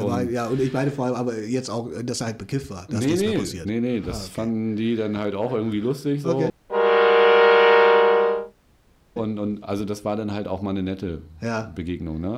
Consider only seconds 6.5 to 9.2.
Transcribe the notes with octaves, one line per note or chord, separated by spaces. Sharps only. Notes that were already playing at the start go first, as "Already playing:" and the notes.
G3 G#3 F#4 A#4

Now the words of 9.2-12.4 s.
und, und also das war dann halt auch mal eine nette Ja. Begegnung, ne?